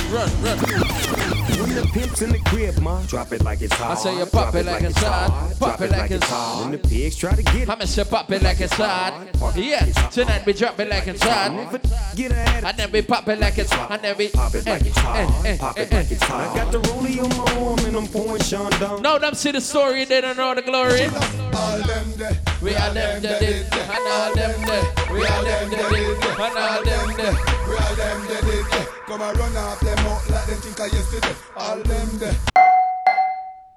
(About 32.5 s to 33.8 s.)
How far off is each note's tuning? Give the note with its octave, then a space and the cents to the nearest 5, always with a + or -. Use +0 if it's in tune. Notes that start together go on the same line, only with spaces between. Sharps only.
F#5 +5
F#5 +30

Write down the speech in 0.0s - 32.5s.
run, run. When the pimp's in the crib, ma, drop it like it's hot. I say you pop it like it's hot, pop it like it's hot. When the pigs try to get it, I'ma say pop it like it's hot. Yeah, tonight we drop it like it's hot. get her at And then we pop it like it's hot. And then we Pop it like it's hot. Eh, eh, eh, pop it like it's hot. I got the rollie on my arm and I'm pouring Sean down. No, them see the story, they don't know the glory. All them there. We are them that did, and all them there. We are them that did, and all them there. We all them that did it. Come and run off them out like them think I yesterday. All them there.